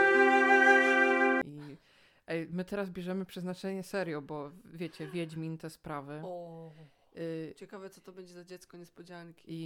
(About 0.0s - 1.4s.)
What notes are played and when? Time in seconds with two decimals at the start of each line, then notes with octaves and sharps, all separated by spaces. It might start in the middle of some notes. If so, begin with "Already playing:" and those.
Already playing: F4 G4 C5
0.14 C4
0.39 F5
0.62 C5
0.86 F4
1.10 C4